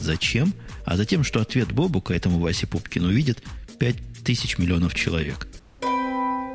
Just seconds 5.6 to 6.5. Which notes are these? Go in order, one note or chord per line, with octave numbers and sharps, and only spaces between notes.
C4 B4 G5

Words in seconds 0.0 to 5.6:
Зачем? А затем, что ответ Бобука этому Васе Пупкину увидит 5 тысяч миллионов человек.